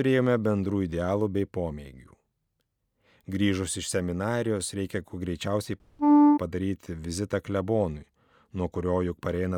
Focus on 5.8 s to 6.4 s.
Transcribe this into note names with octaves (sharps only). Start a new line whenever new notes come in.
D4